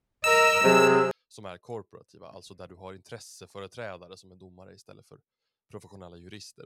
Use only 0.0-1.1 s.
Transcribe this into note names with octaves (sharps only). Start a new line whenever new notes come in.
A#4 D#5 E6
C3 F#3 G#4